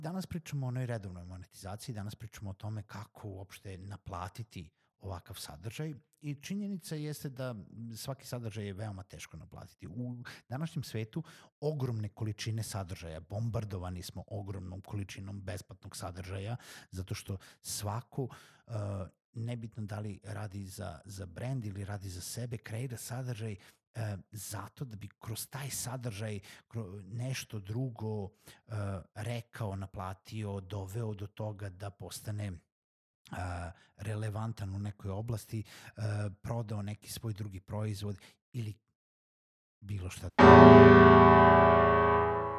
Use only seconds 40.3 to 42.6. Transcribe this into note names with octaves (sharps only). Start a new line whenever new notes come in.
E2 A2 G3